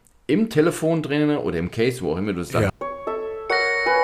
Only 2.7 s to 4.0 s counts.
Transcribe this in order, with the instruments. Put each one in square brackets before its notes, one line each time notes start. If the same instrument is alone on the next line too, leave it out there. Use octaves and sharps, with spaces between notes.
[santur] C#5
A4 E5
[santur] A#4 C#5 F#5 [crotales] A#6 C#7
[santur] B4 C#5 G#5